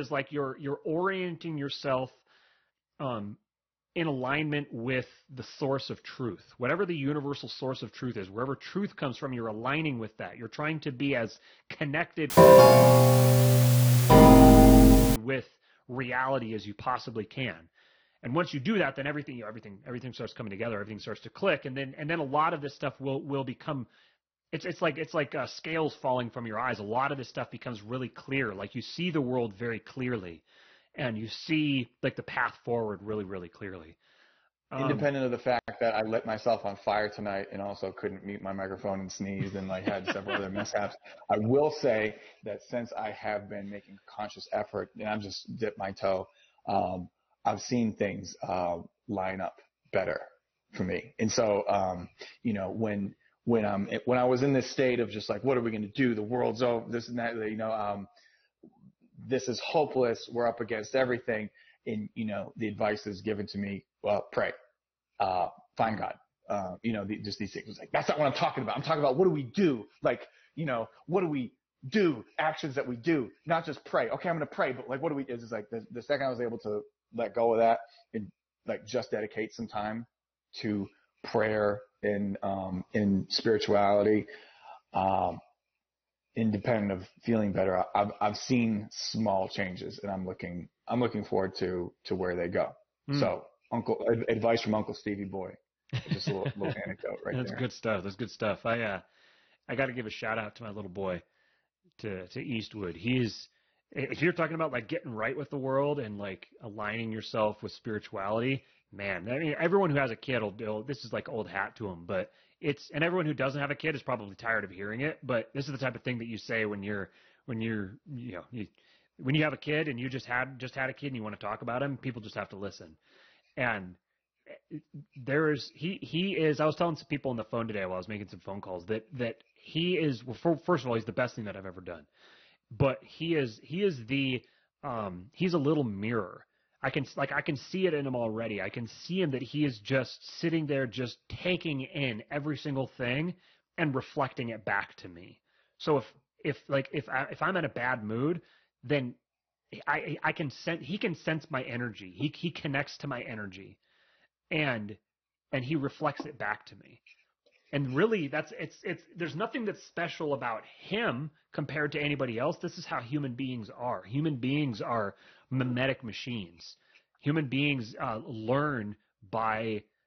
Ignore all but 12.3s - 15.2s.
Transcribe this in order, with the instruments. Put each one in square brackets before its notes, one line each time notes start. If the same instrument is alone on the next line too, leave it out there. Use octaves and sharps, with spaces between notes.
[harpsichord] C2 [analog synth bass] E3 [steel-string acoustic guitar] G3 [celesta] C5 E5 B5
[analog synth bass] B2 [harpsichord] F5 G#5 C#6
[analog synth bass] F#1 [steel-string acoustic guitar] A2 C3 G#3 [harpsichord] D#3 [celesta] B5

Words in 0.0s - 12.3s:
as like you're you're orienting yourself um in alignment with the source of truth. Whatever the universal source of truth is, wherever truth comes from, you're aligning with that. You're trying to be as connected